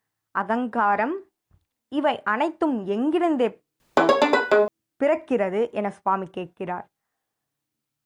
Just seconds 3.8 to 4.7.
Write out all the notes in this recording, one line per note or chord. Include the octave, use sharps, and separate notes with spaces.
E3
C#5
D4
B4
G#3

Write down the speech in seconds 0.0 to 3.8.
அகங்காரம் இவை அனைத்தும் எங்கிருந்து